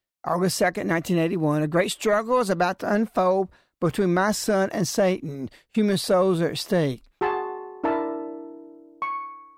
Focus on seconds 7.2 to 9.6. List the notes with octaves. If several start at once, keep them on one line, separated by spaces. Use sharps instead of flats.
F#4 G#4 A5 C6
D4 E4 A#4 E5 A5
C#6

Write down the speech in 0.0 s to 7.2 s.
August 2nd, 1981. A great struggle is about to unfold between my son and Satan. Human souls are at stake.